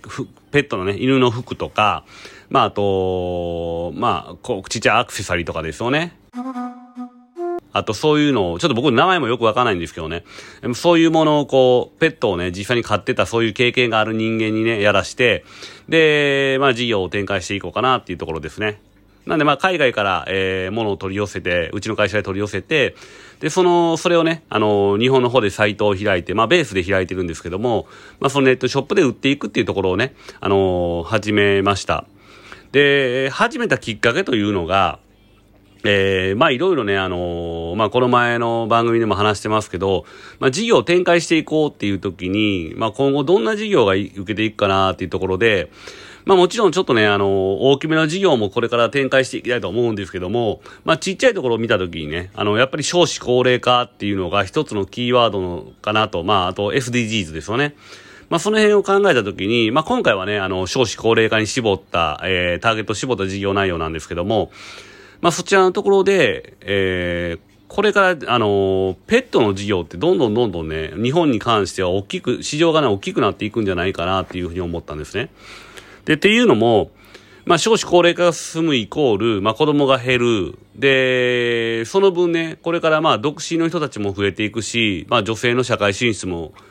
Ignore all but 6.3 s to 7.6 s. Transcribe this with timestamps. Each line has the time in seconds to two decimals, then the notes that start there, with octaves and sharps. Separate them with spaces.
6.34 B3
6.44 C4
6.54 B3
6.96 B3
7.36 F4